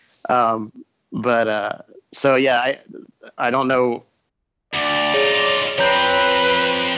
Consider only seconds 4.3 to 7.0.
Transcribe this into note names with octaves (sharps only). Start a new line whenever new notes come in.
D2 D5
D#4 F4 G#4 C#5
F3 C4 B4 C#5 A#5 G6